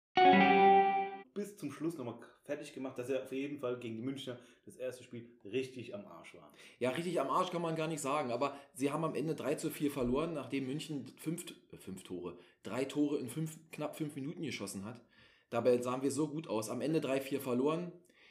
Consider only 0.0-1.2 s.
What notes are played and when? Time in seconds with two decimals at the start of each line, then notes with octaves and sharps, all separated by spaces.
0.17 F#4
0.25 C#4
0.33 G3
0.41 G4